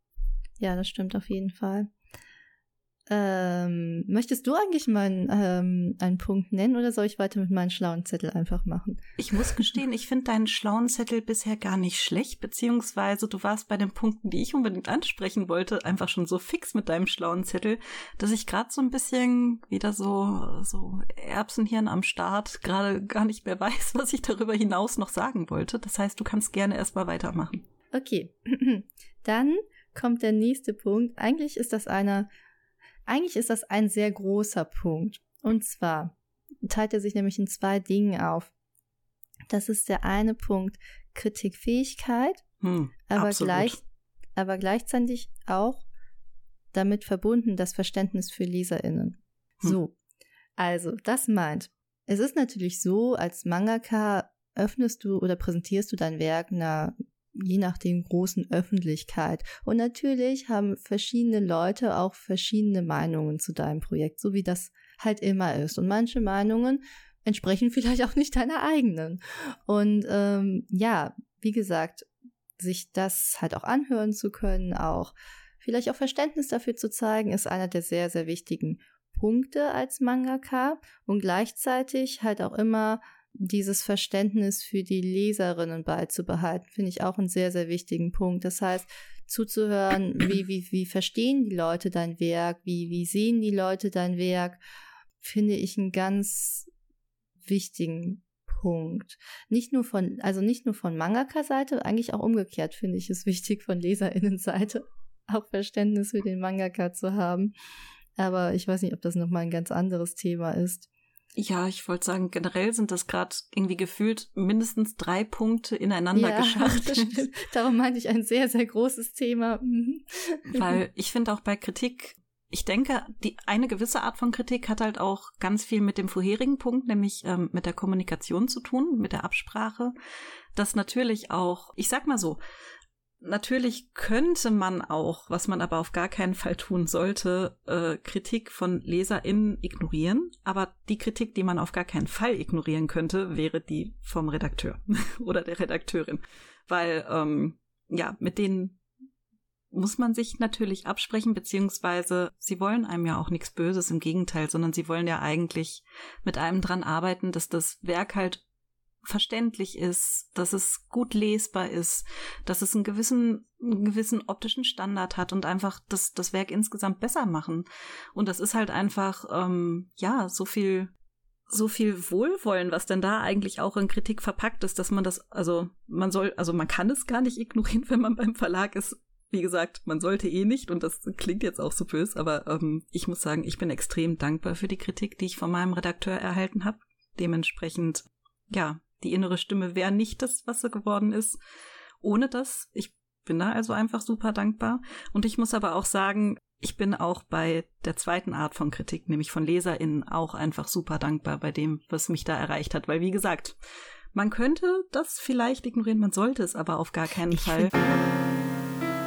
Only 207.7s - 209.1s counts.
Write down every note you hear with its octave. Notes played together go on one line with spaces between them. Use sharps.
C#3 F3 A#3 C4
C4
E4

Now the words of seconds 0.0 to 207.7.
Ja, das stimmt auf jeden Fall. Ähm, möchtest du eigentlich mal ähm, einen Punkt nennen oder soll ich weiter mit meinem schlauen Zettel einfach machen? Ich muss gestehen, ich finde deinen schlauen Zettel bisher gar nicht schlecht, beziehungsweise du warst bei den Punkten, die ich unbedingt ansprechen wollte, einfach schon so fix mit deinem schlauen Zettel, dass ich gerade so ein bisschen wieder so, so Erbsenhirn am Start gerade gar nicht mehr weiß, was ich darüber hinaus noch sagen wollte. Das heißt, du kannst gerne erstmal weitermachen. Okay, dann kommt der nächste Punkt. Eigentlich ist das einer eigentlich ist das ein sehr großer Punkt. Und zwar teilt er sich nämlich in zwei Dingen auf. Das ist der eine Punkt Kritikfähigkeit, hm, aber, gleich, aber gleichzeitig auch damit verbunden das Verständnis für LeserInnen. Hm. So. Also, das meint, es ist natürlich so, als Mangaka öffnest du oder präsentierst du dein Werk einer je nach dem großen Öffentlichkeit. Und natürlich haben verschiedene Leute auch verschiedene Meinungen zu deinem Projekt, so wie das halt immer ist. Und manche Meinungen entsprechen vielleicht auch nicht deiner eigenen. Und ähm, ja, wie gesagt, sich das halt auch anhören zu können, auch vielleicht auch Verständnis dafür zu zeigen, ist einer der sehr, sehr wichtigen Punkte als Mangaka und gleichzeitig halt auch immer dieses Verständnis für die Leserinnen beizubehalten, finde ich auch einen sehr, sehr wichtigen Punkt. Das heißt, zuzuhören, wie, wie, wie verstehen die Leute dein Werk, wie, wie sehen die Leute dein Werk, finde ich einen ganz wichtigen Punkt. Nicht nur von, also nicht nur von Mangaka-Seite, eigentlich auch umgekehrt finde ich es wichtig von LeserInnen-Seite, auch Verständnis für den Mangaka zu haben. Aber ich weiß nicht, ob das nochmal ein ganz anderes Thema ist. Ja, ich wollte sagen, generell sind das gerade irgendwie gefühlt mindestens drei Punkte ineinander ja, geschachtelt. Darum meinte ich ein sehr, sehr großes Thema. Mhm. Weil ich finde auch bei Kritik, ich denke, die eine gewisse Art von Kritik hat halt auch ganz viel mit dem vorherigen Punkt, nämlich ähm, mit der Kommunikation zu tun, mit der Absprache. Das natürlich auch, ich sag mal so, Natürlich könnte man auch, was man aber auf gar keinen Fall tun sollte, äh, Kritik von LeserInnen ignorieren. Aber die Kritik, die man auf gar keinen Fall ignorieren könnte, wäre die vom Redakteur oder der Redakteurin. Weil, ähm, ja, mit denen muss man sich natürlich absprechen, beziehungsweise sie wollen einem ja auch nichts Böses, im Gegenteil, sondern sie wollen ja eigentlich mit einem dran arbeiten, dass das Werk halt verständlich ist, dass es gut lesbar ist, dass es einen gewissen, einen gewissen optischen Standard hat und einfach das, das Werk insgesamt besser machen. Und das ist halt einfach, ähm, ja, so viel, so viel Wohlwollen, was denn da eigentlich auch in Kritik verpackt ist, dass man das, also man soll, also man kann es gar nicht ignorieren, wenn man beim Verlag ist. Wie gesagt, man sollte eh nicht, und das klingt jetzt auch so böse, aber ähm, ich muss sagen, ich bin extrem dankbar für die Kritik, die ich von meinem Redakteur erhalten habe. Dementsprechend, ja, die innere Stimme wäre nicht das, was sie geworden ist. Ohne das, ich bin da also einfach super dankbar. Und ich muss aber auch sagen, ich bin auch bei der zweiten Art von Kritik, nämlich von LeserInnen, auch einfach super dankbar bei dem, was mich da erreicht hat. Weil, wie gesagt, man könnte das vielleicht ignorieren, man sollte es aber auf gar keinen ich Fall.